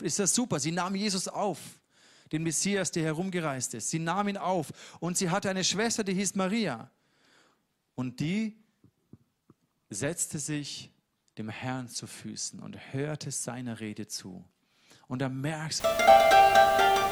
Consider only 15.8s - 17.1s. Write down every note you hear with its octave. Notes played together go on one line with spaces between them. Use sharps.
D5 E5
F5
D5 E5 G5
F5
G4 E5 G5
D5 E5 G5
G4 F5 A5
D6